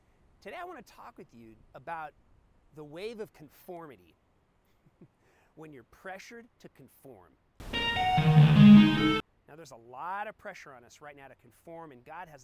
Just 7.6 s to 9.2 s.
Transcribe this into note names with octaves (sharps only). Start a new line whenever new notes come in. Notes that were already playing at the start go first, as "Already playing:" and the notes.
A#4
F#5
D#3
D2
G#3
D#4
A4